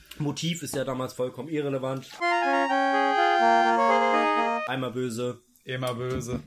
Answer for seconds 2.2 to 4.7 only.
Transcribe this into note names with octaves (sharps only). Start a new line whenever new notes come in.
F4 C6
A#5
C#4 G#5
A#5
C#4 G5
G#4
F4
A#3
A#3
C#5
G#4 C5
C5
D#4 D#5
A#3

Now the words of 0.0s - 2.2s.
Motiv ist ja damals vollkommen irrelevant.